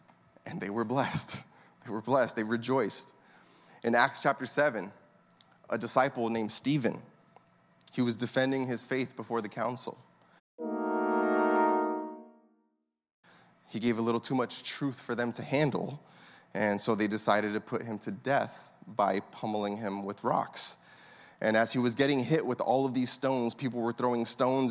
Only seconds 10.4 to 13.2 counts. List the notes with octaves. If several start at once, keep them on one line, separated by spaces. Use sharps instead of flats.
A3 A#3 D#4 F#4 A#4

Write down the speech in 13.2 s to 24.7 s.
He gave a little too much truth for them to handle, and so they decided to put him to death by pummeling him with rocks. And as he was getting hit with all of these stones, people were throwing stones